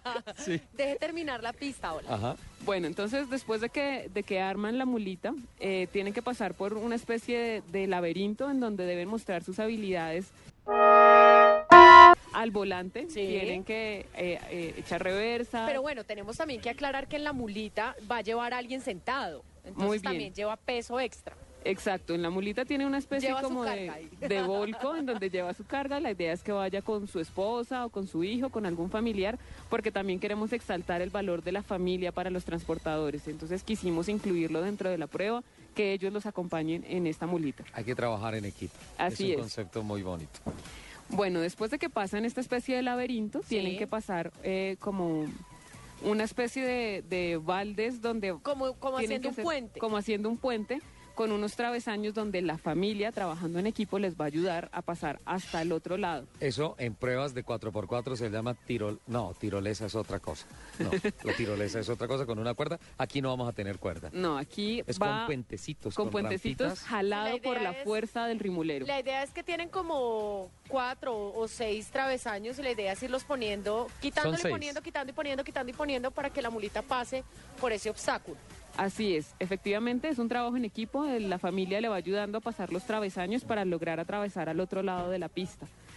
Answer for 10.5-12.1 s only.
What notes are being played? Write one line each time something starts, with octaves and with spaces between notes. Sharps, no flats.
A#3 G#4 D#5
F4 E5 B5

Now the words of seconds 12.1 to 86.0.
al volante. Sí. Tienen que eh, eh, echar reversa. Pero bueno, tenemos también que aclarar que en la mulita va a llevar a alguien sentado. Entonces Muy bien. también lleva peso extra. Exacto, en la mulita tiene una especie Lleva como de, de volco en donde lleva su carga. La idea es que vaya con su esposa o con su hijo, con algún familiar, porque también queremos exaltar el valor de la familia para los transportadores. Entonces quisimos incluirlo dentro de la prueba, que ellos los acompañen en esta mulita. Hay que trabajar en equipo. Así es un es. concepto muy bonito. Bueno, después de que pasan esta especie de laberinto, tienen que pasar eh, como una especie de, de baldes donde... Como, como haciendo un puente. Como haciendo un puente con unos travesaños donde la familia trabajando en equipo les va a ayudar a pasar hasta el otro lado. Eso en pruebas de 4x4 se llama tirol... No, tirolesa es otra cosa. No, la tirolesa es otra cosa con una cuerda. Aquí no vamos a tener cuerda. No, aquí Es va con puentecitos, con con puentecitos rampitas. jalado La por la es- fuerza del rimulero. La idea es que tienen como cuatro o seis travesaños y la idea es irlos poniendo, quitándole, seis. poniendo, quitando y poniendo, quitando y poniendo para que la mulita pase por ese obstáculo. Así es, efectivamente es un trabajo en equipo, eh, la familia le va ayudando a pasar los travesaños para lograr atravesar al otro lado de la pista,